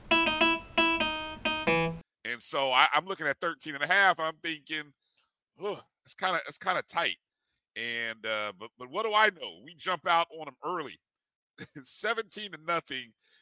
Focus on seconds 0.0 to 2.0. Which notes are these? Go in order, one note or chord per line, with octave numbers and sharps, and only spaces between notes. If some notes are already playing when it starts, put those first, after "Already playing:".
E4
D#4
E4
E4
D#4
D#4
E3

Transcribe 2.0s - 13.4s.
and so I, I'm looking at 13 and a half. I'm thinking, oh, it's kind of it's kind of tight. And uh, but but what do I know? We jump out on them early, 17 to nothing,